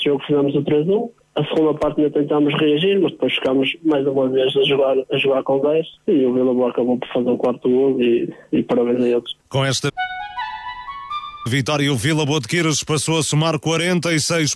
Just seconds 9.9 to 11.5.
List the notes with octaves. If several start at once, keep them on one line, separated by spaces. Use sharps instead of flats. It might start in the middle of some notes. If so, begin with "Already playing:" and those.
F#5
G#5
B5
A5
B5
C#6
D6